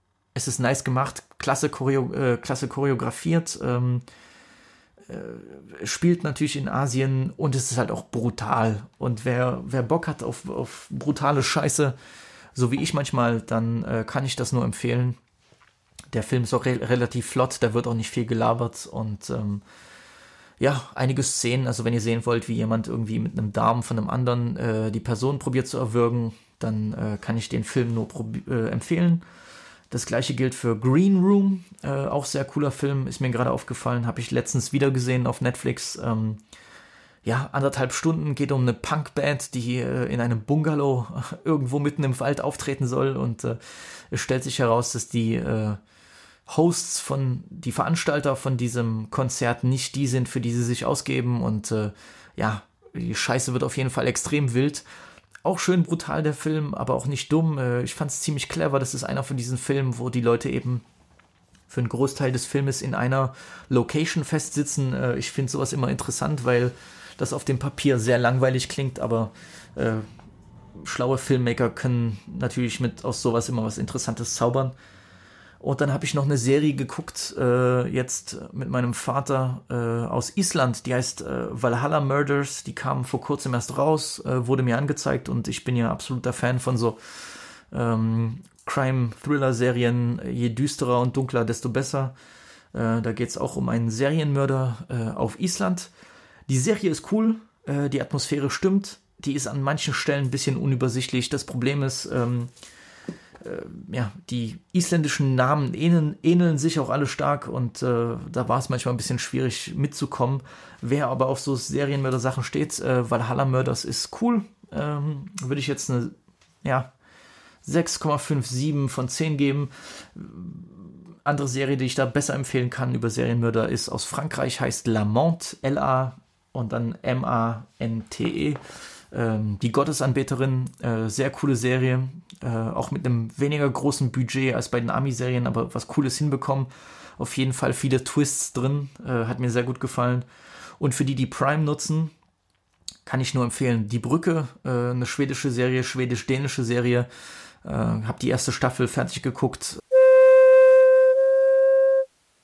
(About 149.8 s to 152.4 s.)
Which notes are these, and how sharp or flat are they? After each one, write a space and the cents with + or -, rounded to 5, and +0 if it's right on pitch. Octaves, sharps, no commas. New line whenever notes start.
C5 -5
C5 +35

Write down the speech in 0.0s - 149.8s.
es ist nice gemacht, klasse, choreo äh, klasse choreografiert, ähm, äh, spielt natürlich in Asien und es ist halt auch brutal. Und wer, wer Bock hat auf, auf brutale Scheiße, so wie ich manchmal, dann äh, kann ich das nur empfehlen. Der Film ist auch re relativ flott, da wird auch nicht viel gelabert und ähm, ja, einige Szenen, also wenn ihr sehen wollt, wie jemand irgendwie mit einem Darm von einem anderen äh, die Person probiert zu erwürgen, dann äh, kann ich den Film nur äh, empfehlen. Das gleiche gilt für Green Room, äh, auch sehr cooler Film, ist mir gerade aufgefallen, habe ich letztens wieder gesehen auf Netflix. Ähm, ja, anderthalb Stunden geht um eine Punkband, die äh, in einem Bungalow irgendwo mitten im Wald auftreten soll und äh, es stellt sich heraus, dass die äh, Hosts von, die Veranstalter von diesem Konzert nicht die sind, für die sie sich ausgeben und äh, ja, die Scheiße wird auf jeden Fall extrem wild. Auch schön brutal der Film, aber auch nicht dumm. Äh, ich fand es ziemlich clever. Das ist einer von diesen Filmen, wo die Leute eben für einen Großteil des Filmes in einer Location festsitzen. Äh, ich finde sowas immer interessant, weil das auf dem Papier sehr langweilig klingt, aber äh, schlaue Filmmaker können natürlich mit aus sowas immer was Interessantes zaubern. Und dann habe ich noch eine Serie geguckt, äh, jetzt mit meinem Vater äh, aus Island, die heißt äh, Valhalla Murders, die kam vor kurzem erst raus, äh, wurde mir angezeigt und ich bin ja absoluter Fan von so ähm, Crime-Thriller-Serien, je düsterer und dunkler, desto besser. Äh, da geht es auch um einen Serienmörder äh, auf Island. Die Serie ist cool, äh, die Atmosphäre stimmt, die ist an manchen Stellen ein bisschen unübersichtlich. Das Problem ist, ähm, äh, ja, die isländischen Namen ähneln, ähneln sich auch alle stark und äh, da war es manchmal ein bisschen schwierig mitzukommen. Wer aber auf so Serienmörder-Sachen steht, äh, Valhalla Murders ist cool, ähm, würde ich jetzt eine, ja, 6,57 von 10 geben. Andere Serie, die ich da besser empfehlen kann über Serienmörder, ist aus Frankreich, heißt Lamont, L-A und dann M-A-N-T-E. Ähm, die Gottesanbeterin, äh, sehr coole Serie, äh, auch mit einem weniger großen Budget als bei den Ami-Serien, aber was Cooles hinbekommen. Auf jeden Fall viele Twists drin, äh, hat mir sehr gut gefallen. Und für die, die Prime nutzen, kann ich nur empfehlen. Die Brücke, äh, eine schwedische Serie, schwedisch-dänische Serie. Äh, hab die erste Staffel fertig geguckt.